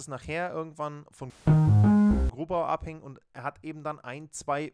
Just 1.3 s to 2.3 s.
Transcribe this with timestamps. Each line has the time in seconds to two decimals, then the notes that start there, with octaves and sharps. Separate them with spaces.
1.47 D#3
1.67 G#2
1.84 G#3
2.10 C2